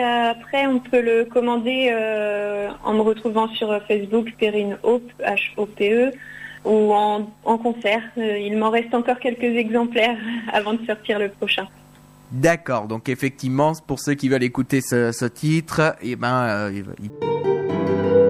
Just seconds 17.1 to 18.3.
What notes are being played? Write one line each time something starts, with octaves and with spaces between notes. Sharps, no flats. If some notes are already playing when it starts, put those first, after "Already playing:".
Already playing: D3
A#4
G4
G2 E3 G3 C#4 E4
G4
B4
A#4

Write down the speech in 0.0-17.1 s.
Après, on peut le commander en me retrouvant sur Facebook, Perrine Hope, H-O-P-E, ou en, en concert. Euh, il m'en reste encore quelques exemplaires avant de sortir le prochain. D'accord, donc effectivement, pour ceux qui veulent écouter ce, ce titre, eh ben, euh, ils